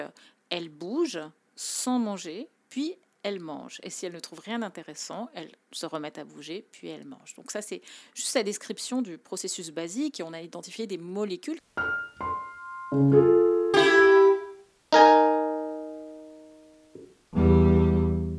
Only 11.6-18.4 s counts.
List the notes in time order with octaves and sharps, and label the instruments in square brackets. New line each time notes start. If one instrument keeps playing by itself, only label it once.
[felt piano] F6
C6
C#3
F4 G#4 A4
[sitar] E4 G4
[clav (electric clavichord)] D#4 A#4 G#5
[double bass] E2 G3